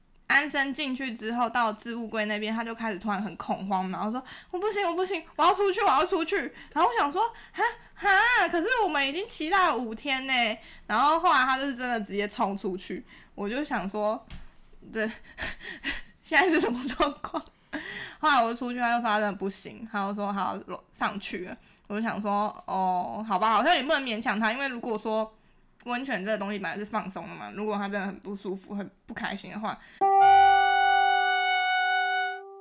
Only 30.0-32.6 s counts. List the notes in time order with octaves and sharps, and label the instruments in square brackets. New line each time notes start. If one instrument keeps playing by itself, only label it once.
[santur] G4
[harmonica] F#5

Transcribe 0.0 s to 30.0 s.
安生进去之后到置物柜那边，他就开始突然很恐慌，然后说我不行，我不行，我要出去，我要出去。然后我想说，哈哈，可是我们已经期待了五天呢。然后后来他就是真的直接冲出去，我就想说，这现在是什么状况？后来我出去，他就发现不行，他就说好上去了。我就想说，哦，好吧，好像也不能勉强他，因为如果说温泉这个东西本来是放松的嘛，如果他真的很不舒服、很不开心的话，